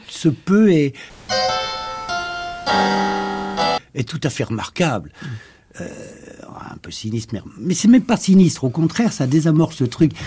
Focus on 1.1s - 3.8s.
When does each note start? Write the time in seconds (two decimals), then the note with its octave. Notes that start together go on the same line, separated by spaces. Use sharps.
1.29 C5 D#5 F#5 C6
1.49 A4
2.09 F4
2.67 G2 D#3 B3 C#4
3.57 E3 B3 D4